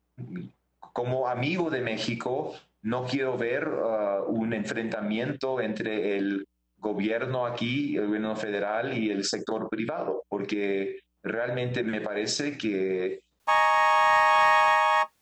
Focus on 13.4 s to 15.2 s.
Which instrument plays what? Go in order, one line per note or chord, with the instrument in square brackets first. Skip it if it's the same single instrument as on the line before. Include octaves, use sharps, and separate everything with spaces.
[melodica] D#5 G#5 A#5 C#6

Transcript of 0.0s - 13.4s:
como amigo de México, no quiero ver uh, un enfrentamiento entre el gobierno aquí, el gobierno federal y el sector privado, porque realmente me parece que,